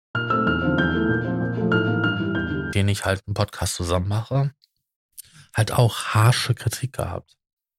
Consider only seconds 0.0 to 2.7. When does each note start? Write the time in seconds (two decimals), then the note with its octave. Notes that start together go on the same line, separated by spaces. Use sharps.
0.15 A#2 F6
0.30 A3 C4 E6
0.46 E2 F6
0.62 D3 F3 C4
0.78 E2 G6
0.94 E3 A3
1.09 A#2
1.25 F3 C4
1.41 A#2
1.57 F3 A3
1.72 A2 F6
1.87 E3 A#3
2.03 G2 F6
2.20 E3 G3
2.35 E2 G6
2.50 D3 G3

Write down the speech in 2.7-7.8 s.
dem ich halt einen Podcast zusammen mache, halt auch harsche Kritik gehabt